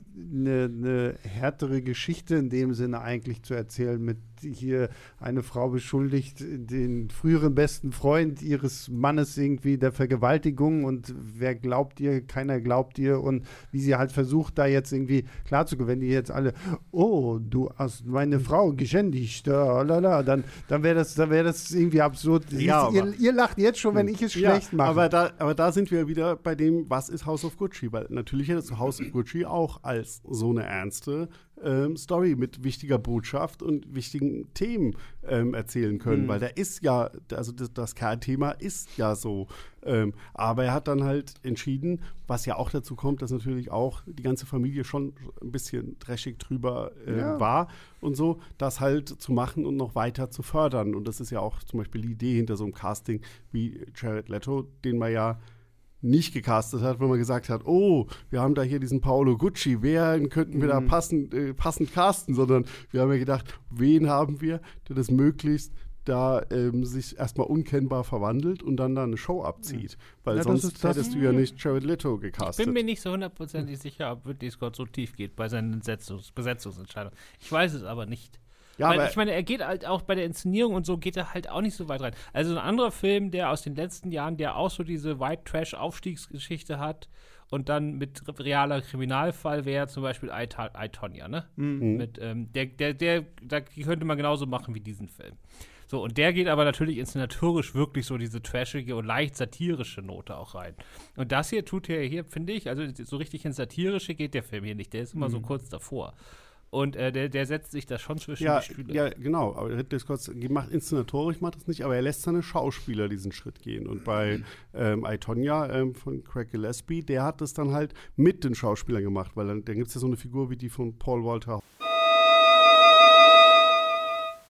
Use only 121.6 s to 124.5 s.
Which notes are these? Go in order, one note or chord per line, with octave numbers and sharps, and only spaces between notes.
E5 D#6